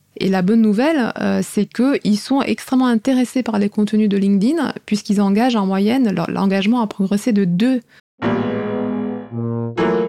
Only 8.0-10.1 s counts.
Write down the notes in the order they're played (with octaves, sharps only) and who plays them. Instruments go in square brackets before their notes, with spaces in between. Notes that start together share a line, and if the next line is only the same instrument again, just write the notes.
[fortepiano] A1 A#2 G3 [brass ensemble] G#3 B3
[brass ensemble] A#2
[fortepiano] E3 F#3 A#3 [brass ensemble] A3 F4 A#4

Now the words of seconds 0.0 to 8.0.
Et la bonne nouvelle, euh, c'est qu'ils sont extrêmement intéressés par les contenus de LinkedIn, puisqu'ils engagent en moyenne, l'engagement a progressé de deux,